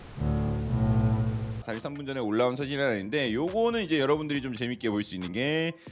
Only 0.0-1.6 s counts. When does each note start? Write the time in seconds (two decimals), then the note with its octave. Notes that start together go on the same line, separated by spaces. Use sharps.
0.17 D2 A2
0.67 B1 A2